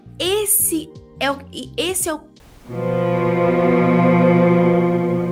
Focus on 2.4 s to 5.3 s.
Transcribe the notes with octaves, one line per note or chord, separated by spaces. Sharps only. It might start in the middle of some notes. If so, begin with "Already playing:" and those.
B2 F3